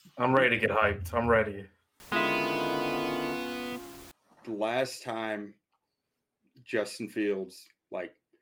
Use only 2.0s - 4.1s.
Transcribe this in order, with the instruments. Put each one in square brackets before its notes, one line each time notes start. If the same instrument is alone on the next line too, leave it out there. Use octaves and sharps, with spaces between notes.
[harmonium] D3 D#3 E4 [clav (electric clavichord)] G#3 E5 [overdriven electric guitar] B3 [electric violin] C#4 F4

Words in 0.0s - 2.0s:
I'm ready to get hyped. I'm ready.